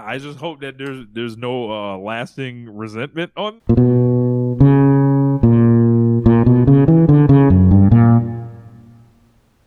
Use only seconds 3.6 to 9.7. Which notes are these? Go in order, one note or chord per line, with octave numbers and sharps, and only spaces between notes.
A#2
B2
C#3
A#2
A#2
B2
C#3
E3
D3
C#3
F#2
G2
A#2